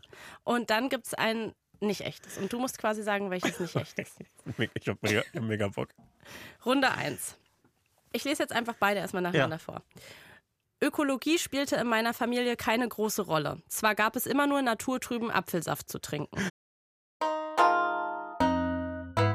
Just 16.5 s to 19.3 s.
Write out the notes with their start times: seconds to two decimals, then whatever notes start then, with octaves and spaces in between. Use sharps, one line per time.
17.21 D#4 D#5 C6
17.58 D#3 G#3 F4 A5 A#5 D#6
18.40 F2 C4 D#4 F#6
19.17 G#2 B3 E4 C7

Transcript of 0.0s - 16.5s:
und dann gibt es ein nicht echtes. Und du musst quasi sagen, welches nicht echt ist. Ich habe mega, hab mega Bock. Runde 1. Ich lese jetzt einfach beide erstmal nacheinander Ja. vor. Ökologie spielte in meiner Familie keine große Rolle. Zwar gab es immer nur naturtrüben Apfelsaft zu trinken.